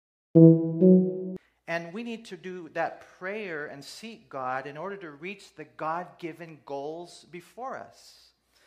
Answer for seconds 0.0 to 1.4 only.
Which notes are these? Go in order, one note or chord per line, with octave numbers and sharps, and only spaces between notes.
E3
F#3